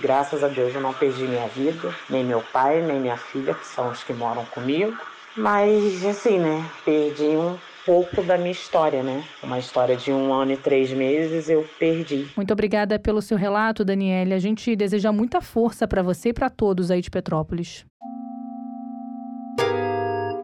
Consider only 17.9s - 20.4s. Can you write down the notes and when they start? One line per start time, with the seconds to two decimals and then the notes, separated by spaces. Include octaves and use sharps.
18.02 A#3 C4
19.58 G#2 B3 G4 G#4 A#4 F5 A#5 G#6